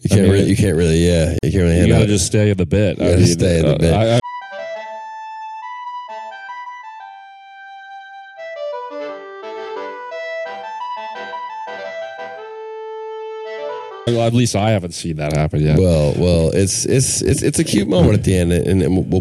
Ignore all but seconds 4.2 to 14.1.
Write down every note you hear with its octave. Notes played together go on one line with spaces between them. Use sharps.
B5
G5
D5
E5
E5 A5
B5
B5
E5 A5
G5
B5
B5
A5
G5
E5
D5
B4
D4
A4
G4
E4 A4
G4
A4
D4 G4 B4
E5
B4 E5 G5
A5
B5
E5 A5
B4 E5 G5
B5
A5
B4 E5 G5
D5
E5
G5
B4 E5 G5
A4
E5
D5
B4
A4
G4